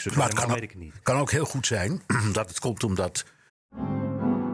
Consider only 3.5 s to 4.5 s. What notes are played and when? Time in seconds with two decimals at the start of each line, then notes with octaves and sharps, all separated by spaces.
3.73 D2 G#2 G3 A3 C4 C#4
4.16 C#3 E3 F#3 G3 A3 B3